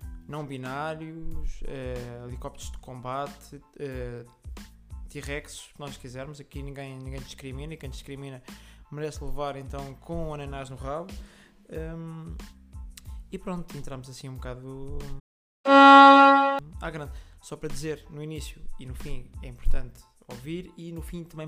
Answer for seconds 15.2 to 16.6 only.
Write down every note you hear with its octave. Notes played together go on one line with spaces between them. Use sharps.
C#4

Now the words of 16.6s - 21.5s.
à grande. Só para dizer, no início e no fim é importante ouvir e no fim também